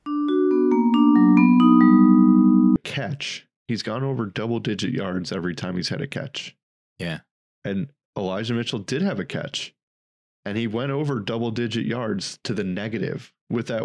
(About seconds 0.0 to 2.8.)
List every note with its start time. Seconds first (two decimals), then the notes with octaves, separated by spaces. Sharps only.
0.06 D4
0.28 F#4
0.51 B3
0.72 A#3
0.94 D4
1.16 F#3
1.37 B3
1.60 D#4
1.81 G3